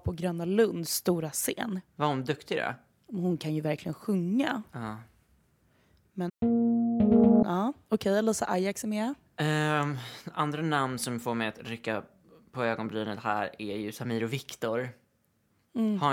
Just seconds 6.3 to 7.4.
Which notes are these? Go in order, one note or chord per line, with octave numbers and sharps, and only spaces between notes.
A#3
G#3
A#3
G#3